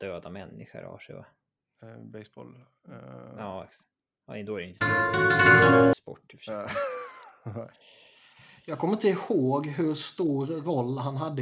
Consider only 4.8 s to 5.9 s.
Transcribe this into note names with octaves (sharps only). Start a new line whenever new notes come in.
A2 F4
F#4
F4
F#4
A#2 F4
C#4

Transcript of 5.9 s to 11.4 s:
sport i och för sig. Jag kommer inte ihåg hur stor roll han hade